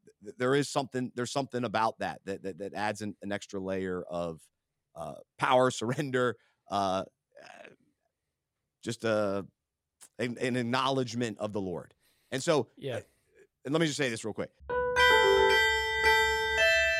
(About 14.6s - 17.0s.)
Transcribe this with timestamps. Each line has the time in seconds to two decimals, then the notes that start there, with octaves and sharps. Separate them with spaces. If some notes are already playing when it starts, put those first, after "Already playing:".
14.70 B4
14.96 B4 G6 B6 D7 G7
15.10 A4
15.23 G4
15.37 A4
15.50 G6 B6 D7 G7
16.04 A4 G6 B6 D7 G7
16.57 E5 A6 E7 G7